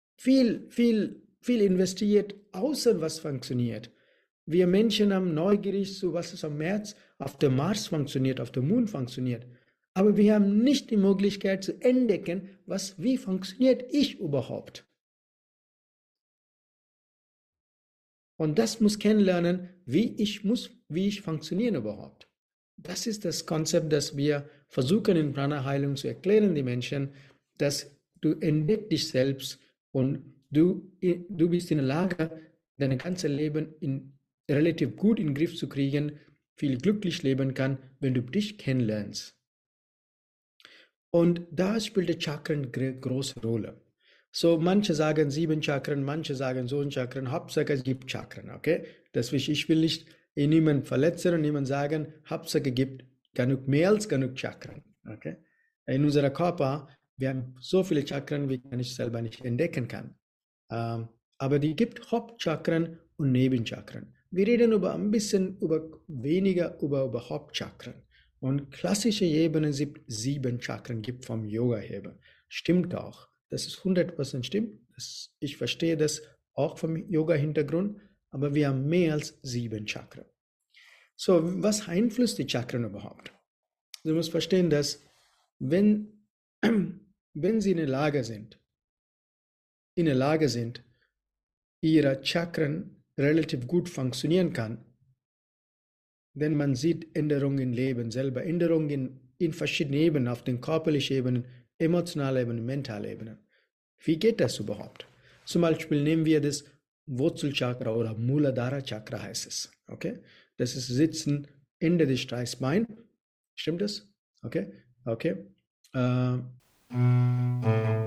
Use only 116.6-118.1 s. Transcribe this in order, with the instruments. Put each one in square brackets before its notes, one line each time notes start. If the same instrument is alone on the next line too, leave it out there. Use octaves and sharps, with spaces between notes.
[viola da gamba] B2
A2